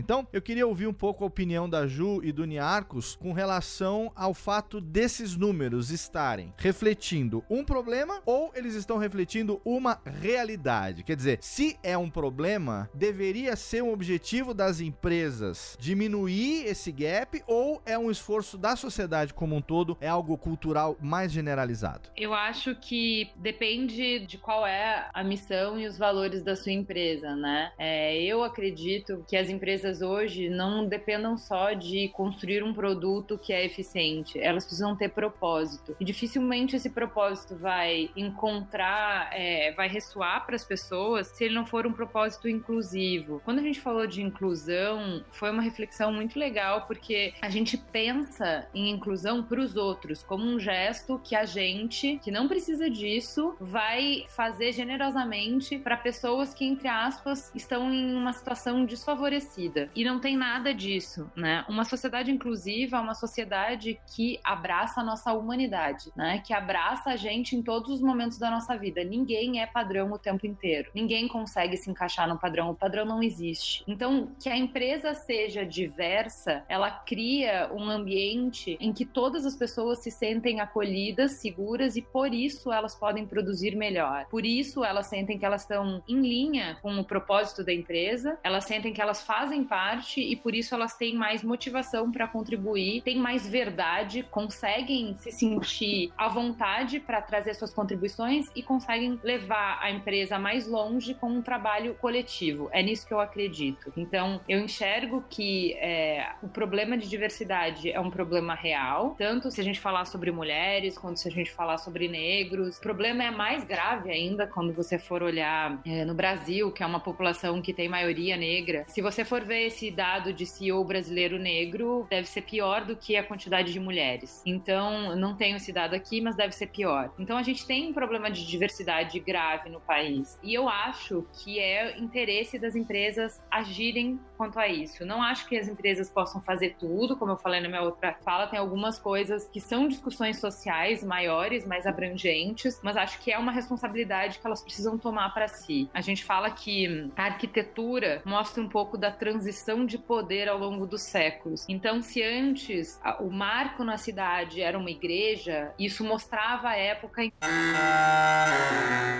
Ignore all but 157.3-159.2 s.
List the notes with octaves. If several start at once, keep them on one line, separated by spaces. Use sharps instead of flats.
D#3
E3
D#3
D#3
C#3
B2
B2